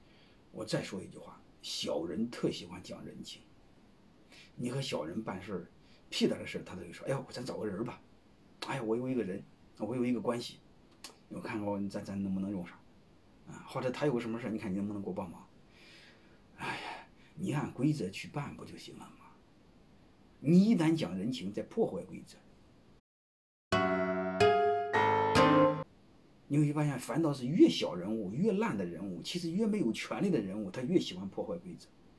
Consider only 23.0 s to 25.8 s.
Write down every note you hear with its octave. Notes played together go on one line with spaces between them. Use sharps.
F#2 F#4 E5
G#4 F5
G#1 A4 A#6
D#3 C4 D4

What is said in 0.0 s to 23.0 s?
我再说一句话，小人特喜欢讲人情。你和小人办事。屁大的事他都会说：“哎呦，咱找个人吧。哎呀，我有一个人，我有一个关系，我看看我咱咱能不能用上啊？或者他有个什么事你看你能不能给我帮忙？哎呀，你按规则去办不就行了吗？你一旦讲人情，在破坏规则，